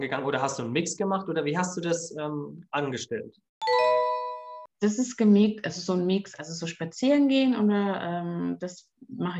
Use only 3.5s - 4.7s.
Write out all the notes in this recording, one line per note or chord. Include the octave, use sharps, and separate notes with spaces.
A5
B4
B5
D#5
B5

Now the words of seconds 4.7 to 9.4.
Das ist gemixt, also so ein Mix, also so spazieren gehen oder ähm, das mache